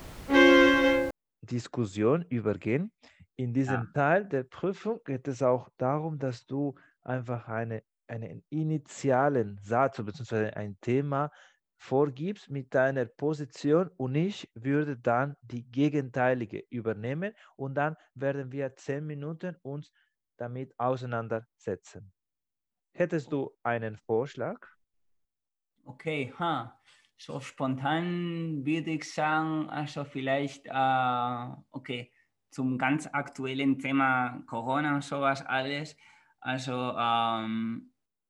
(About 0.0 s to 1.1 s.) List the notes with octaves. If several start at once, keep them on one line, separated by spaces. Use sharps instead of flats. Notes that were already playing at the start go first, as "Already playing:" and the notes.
C#4 F4 C5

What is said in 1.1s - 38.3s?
Diskussion übergehen. In diesem ja. Teil der Prüfung geht es auch darum, dass du einfach eine, einen initialen Satz bzw. ein Thema vorgibst mit deiner Position und ich würde dann die gegenteilige übernehmen und dann werden wir zehn Minuten uns damit auseinandersetzen. Hättest du einen Vorschlag? Okay, ha. so spontan würde ich sagen, also vielleicht, äh, okay, zum ganz aktuellen Thema Corona und sowas alles. Also ähm,